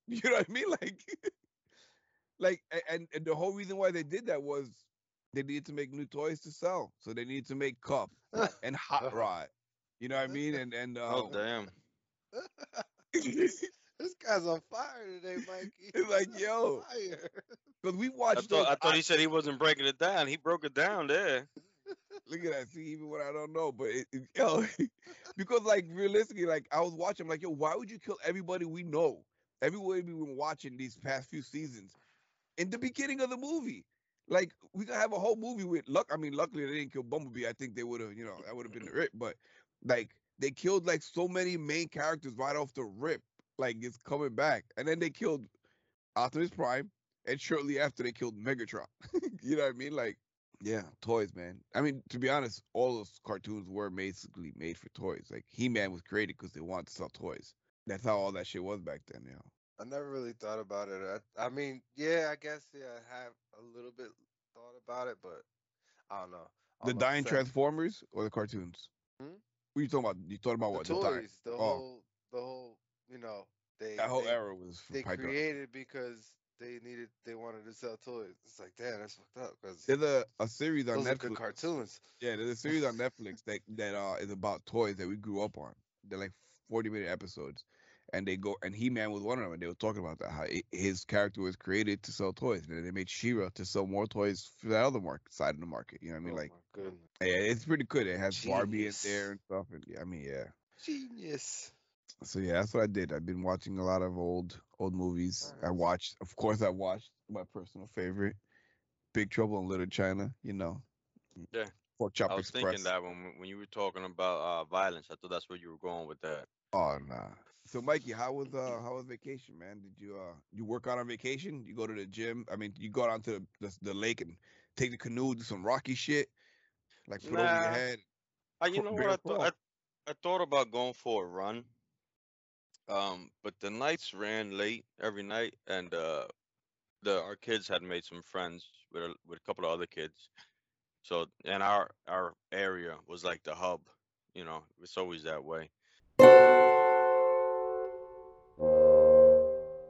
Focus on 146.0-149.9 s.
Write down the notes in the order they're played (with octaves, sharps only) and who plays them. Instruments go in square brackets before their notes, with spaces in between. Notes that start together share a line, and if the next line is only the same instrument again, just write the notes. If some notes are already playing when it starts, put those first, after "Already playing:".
[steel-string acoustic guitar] F#4 A4 C5
[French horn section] D#2 C5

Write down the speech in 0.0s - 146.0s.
You know what I mean? Like, like, and, and the whole reason why they did that was they needed to make new toys to sell. So they needed to make Kup and Hot Rod. You know what I mean? And and uh, Oh damn. Because This guy's on fire today, Mikey. It's like, yo. on fire. we I watched. thought I those- thought he said he wasn't breaking it down. He broke it down there. Look at that. See, even what I don't know, but it, it, yo, because like realistically, like I was watching, I'm like, yo, why would you kill everybody we know, everybody we've been watching these past few seasons, in the beginning of the movie? Like we could have a whole movie with luck. I mean, luckily they didn't kill Bumblebee. I think they would have, you know, that would have been the rip. But like they killed like so many main characters right off the rip. Like it's coming back, and then they killed Optimus Prime, and shortly after they killed Megatron. you know what I mean? Like. Yeah, toys, man. I mean, to be honest, all those cartoons were basically made for toys. Like He Man was created because they wanted to sell toys. That's how all that shit was back then, you know. I never really thought about it. I, I mean, yeah, I guess yeah, I have a little bit thought about it, but I don't know. I The dying Transformers or the cartoons? Hmm? What are you talking about? You thought about the what? The toys, the oh. whole, the whole, you know, they That whole they, era was they created because they needed, they wanted to sell toys. It's like, damn, that's fucked up because There's a, a series on Netflix. cartoons. Yeah, there's a series on Netflix that that uh is about toys that we grew up on. They're like 40 minute episodes, and they go and He Man was one of them, and they were talking about that how it, his character was created to sell toys, and then they made She-Ra to sell more toys for that other market side of the market. You know what I mean? oh like, yeah, it's pretty good. It has Barbie in there and stuff, and yeah, I mean, yeah. genius. So yeah, that's what I did. I've been watching a lot of old old movies. I watched, of course, I watched my personal favorite, Big Trouble in Little China. You know, Yeah. Pork Chop I was Express. thinking that when when you were talking about uh, violence, I thought that's where you were going with that. Oh nah. So Mikey, how was uh how was vacation, man? Did you uh you work out on vacation? You go to the gym? I mean, you go down to the the, the lake and take the canoe, do some rocky shit, like put over your Nah. head. Uh, you know what? I thought I, I thought about going for a run. Um, but the nights ran late every night, and uh, the our kids had made some friends with a, with a couple of other kids. So, and our our area was like the hub. You know, it's always that way.